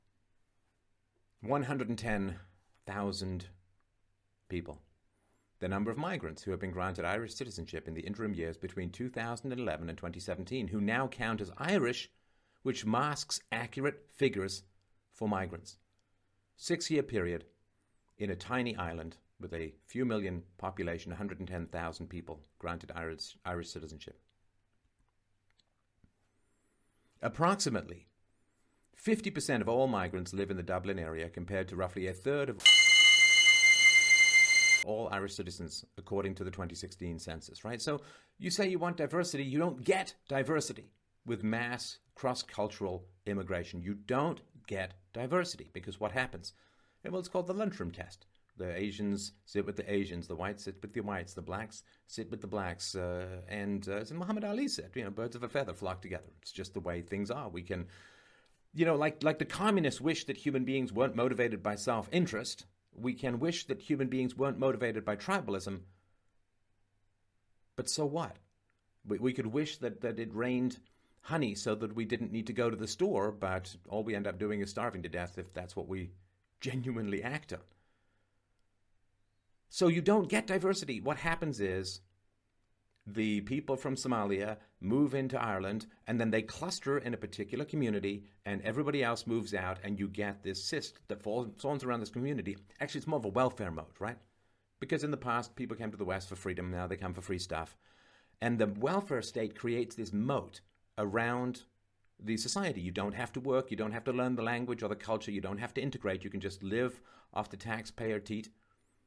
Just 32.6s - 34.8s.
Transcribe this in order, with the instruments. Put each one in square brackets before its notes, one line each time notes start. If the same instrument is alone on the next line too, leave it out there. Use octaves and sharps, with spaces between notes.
[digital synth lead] C7 [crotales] F#7